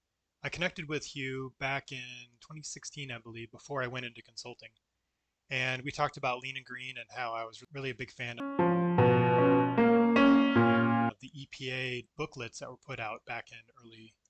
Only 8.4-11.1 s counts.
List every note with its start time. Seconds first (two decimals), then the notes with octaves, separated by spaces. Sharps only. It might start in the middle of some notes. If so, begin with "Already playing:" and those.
Already playing: C#4
8.59 F3
8.98 B2
9.38 C#4
9.77 A#3
10.16 C#4
10.55 A#2